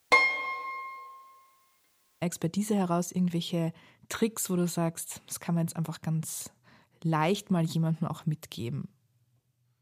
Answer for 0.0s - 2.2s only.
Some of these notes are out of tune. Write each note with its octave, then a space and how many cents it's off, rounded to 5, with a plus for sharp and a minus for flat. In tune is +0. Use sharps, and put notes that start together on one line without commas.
C6 +35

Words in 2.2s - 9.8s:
Expertise heraus irgendwelche Tricks, wo du sagst, das kann man jetzt einfach ganz leicht mal jemandem auch mitgeben.